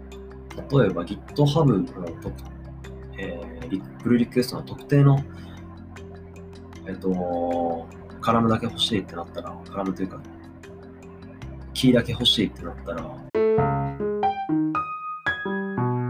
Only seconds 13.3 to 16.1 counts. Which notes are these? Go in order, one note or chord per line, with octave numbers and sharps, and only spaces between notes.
A3
C#2
G#3
G5
D#3
D#6
G#6
G3
B2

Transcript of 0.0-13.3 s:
例えば GitHub の特、えープルリクエストの特定の、えっと、カラムだけ欲しいってなったら、カラムというか、キーだけ欲しいってなったら、